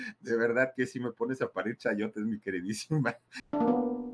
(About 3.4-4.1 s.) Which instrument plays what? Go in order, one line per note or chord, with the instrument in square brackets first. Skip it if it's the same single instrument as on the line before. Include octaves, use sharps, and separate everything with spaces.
[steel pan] D4
A#3
B3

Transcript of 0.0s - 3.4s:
De verdad que si me pones a parir chayotes, mi queridísima.